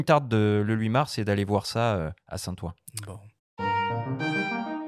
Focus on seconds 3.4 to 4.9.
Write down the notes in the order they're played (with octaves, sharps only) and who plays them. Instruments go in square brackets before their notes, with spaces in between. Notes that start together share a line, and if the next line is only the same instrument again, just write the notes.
[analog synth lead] G2 [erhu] A#4
[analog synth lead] A#2
C3
[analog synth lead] D#3 [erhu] G5
[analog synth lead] G3
A#3
D#4